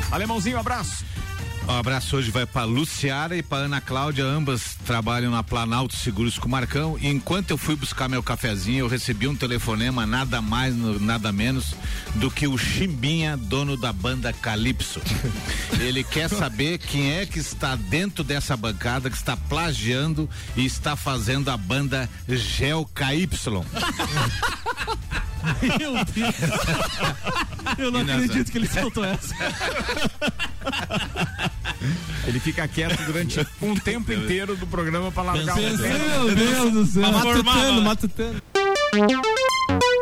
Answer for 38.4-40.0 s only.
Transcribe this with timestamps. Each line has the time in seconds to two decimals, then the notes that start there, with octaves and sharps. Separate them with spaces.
38.55 G4
38.75 D5
38.93 G#3
39.09 C4
39.23 A4
39.36 C5
39.49 C6
39.69 F#2
39.81 B4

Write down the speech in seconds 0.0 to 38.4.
Alemãozinho, abraço. Um abraço hoje vai para Luciara e para Ana Cláudia, ambas trabalham na Planalto Seguros com o Marcão. E enquanto eu fui buscar meu cafezinho, eu recebi um telefonema nada mais, nada menos do que o Chimbinha, dono da banda Calypso. Ele quer saber quem é que está dentro dessa bancada que está plagiando e está fazendo a banda Gel KY. Meu Deus. Eu não acredito que ele soltou essa. Ele fica quieto durante um tempo inteiro do programa pra largar o Meu Deus do céu. Matutano, matutano.